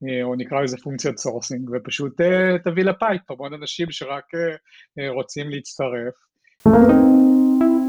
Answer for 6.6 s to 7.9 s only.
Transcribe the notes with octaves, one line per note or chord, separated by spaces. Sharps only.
A3
A#3
B3
C4 D#4
E4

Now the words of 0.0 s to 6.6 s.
או נקרא לזה פונקציית sourcing, ופשוט אה, תביא ל pipe המון אנשים שרק אה, רוצים להצטרף.